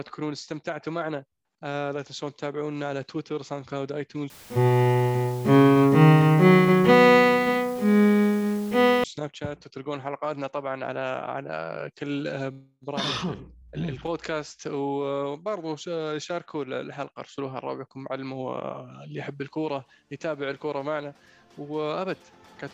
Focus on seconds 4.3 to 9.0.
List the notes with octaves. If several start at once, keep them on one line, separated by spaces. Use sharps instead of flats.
B2
C#3
D#3
F#3
B3
G#3
B3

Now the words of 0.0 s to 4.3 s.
الله تكونون استمتعتوا معنا. آه لا تنسون تتابعونا على تويتر ساوند كلاود آيتونز